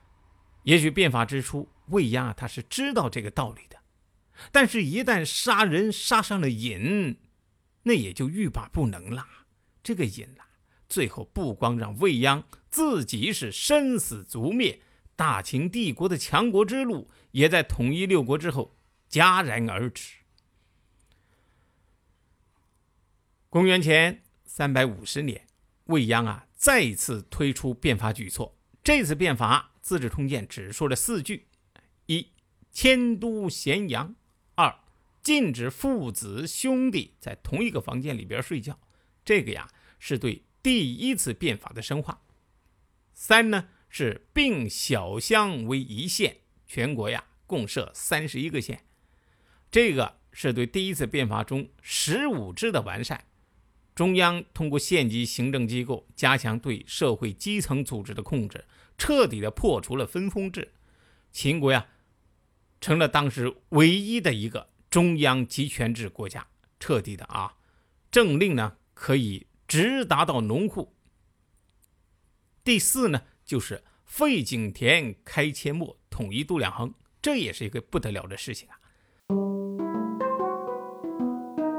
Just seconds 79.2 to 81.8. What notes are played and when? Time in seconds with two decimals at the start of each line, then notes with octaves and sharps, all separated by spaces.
79.30 G3
79.79 E4
79.94 A3
80.20 C5
80.39 F#4
80.67 B4
81.04 E4
81.20 B3
81.58 D#4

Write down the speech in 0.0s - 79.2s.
也许变法之初，魏押他是知道这个道理的，但是，一旦杀人杀上了瘾，那也就欲罢不能了。这个瘾呐，最后不光让魏央自己是生死族灭，大秦帝国的强国之路，也在统一六国之后戛然而止。公元前。三百五十年，未央啊再次推出变法举措。这次变法，《资治通鉴》只说了四句：一、迁都咸阳；二、禁止父子兄弟在同一个房间里边睡觉。这个呀，是对第一次变法的深化。三呢是并小乡为一县，全国呀共设三十一个县。这个是对第一次变法中十五制的完善。中央通过县级行政机构加强对社会基层组织的控制，彻底的破除了分封制。秦国呀，成了当时唯一的一个中央集权制国家，彻底的啊，政令呢可以直达到农户。第四呢，就是废井田，开阡陌，统一度量衡，这也是一个不得了的事情啊。